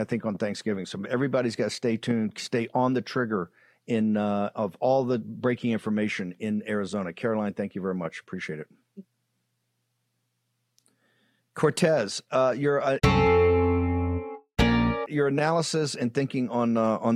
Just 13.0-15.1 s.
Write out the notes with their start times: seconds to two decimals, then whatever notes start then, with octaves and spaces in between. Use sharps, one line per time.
13.03 C2 F#2 C4 C#4 A4
13.26 F2
14.59 A#1 C#3 A#3 C#4 A#4 D5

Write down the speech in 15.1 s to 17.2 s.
your analysis and thinking on uh, on